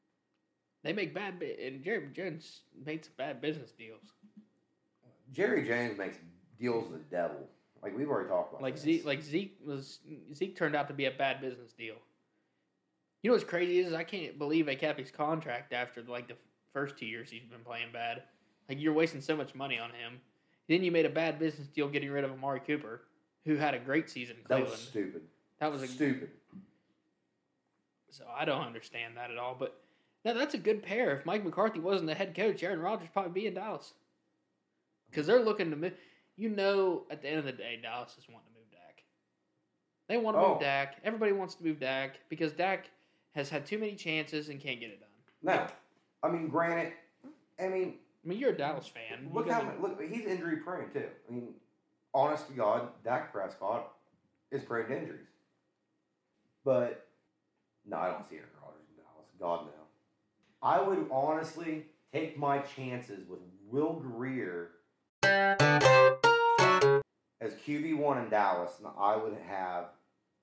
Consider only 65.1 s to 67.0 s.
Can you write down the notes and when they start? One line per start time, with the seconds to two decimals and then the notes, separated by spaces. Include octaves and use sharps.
65.23 G3
65.60 D3 B3
65.81 C3 G3 G4 C5
66.24 A#4 A#5
66.59 F#3 D4 F#4 E5
66.81 C#3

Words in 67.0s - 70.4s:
as QB one in Dallas, and I would have